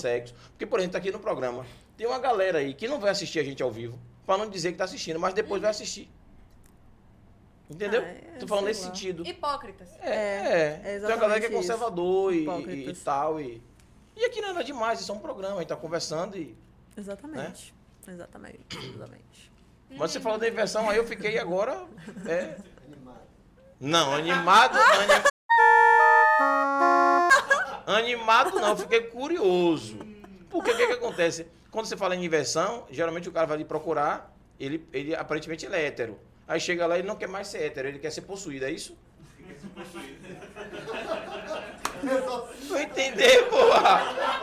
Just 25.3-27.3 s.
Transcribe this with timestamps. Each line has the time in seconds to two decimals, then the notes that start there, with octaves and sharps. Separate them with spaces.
25.50 A#5
25.58 A#4 A5
25.99 D#5
26.40 C#4
26.80 F4